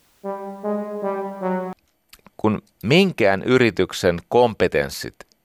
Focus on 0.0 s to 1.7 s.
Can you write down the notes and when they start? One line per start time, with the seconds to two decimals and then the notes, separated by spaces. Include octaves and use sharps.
0.25 G3
0.64 G#3
1.03 G3
1.42 F#3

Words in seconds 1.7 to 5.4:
kun minkään yrityksen kompetenssit